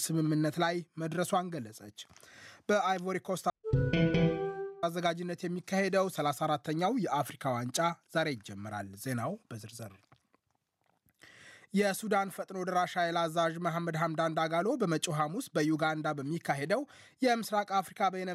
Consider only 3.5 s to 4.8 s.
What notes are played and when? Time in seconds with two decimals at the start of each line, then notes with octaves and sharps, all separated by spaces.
3.64 A4
3.73 C3 B4
3.93 E3
4.14 E3 G4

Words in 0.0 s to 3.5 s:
ስምምነት ላይ መድረሷን ገለጸች። በአይቮሪ ኮስት